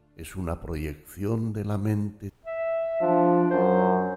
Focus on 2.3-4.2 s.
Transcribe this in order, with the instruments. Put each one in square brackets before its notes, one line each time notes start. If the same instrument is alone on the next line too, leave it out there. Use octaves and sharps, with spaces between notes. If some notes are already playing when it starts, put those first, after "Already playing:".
[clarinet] E5
[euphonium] F3 [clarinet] D4
[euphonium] F#2 [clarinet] C5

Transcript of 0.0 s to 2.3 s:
es una proyección de la mente